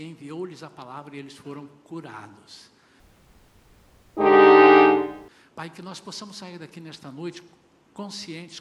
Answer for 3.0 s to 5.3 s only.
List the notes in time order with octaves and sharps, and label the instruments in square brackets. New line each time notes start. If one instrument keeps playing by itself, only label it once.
[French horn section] G#2 D3 G#3 D#4 G4